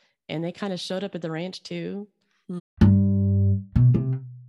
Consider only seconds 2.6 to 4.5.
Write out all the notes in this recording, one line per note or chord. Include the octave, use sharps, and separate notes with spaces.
G2
B2
C3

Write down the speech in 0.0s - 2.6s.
and they kind of showed up at the ranch too. Hmm.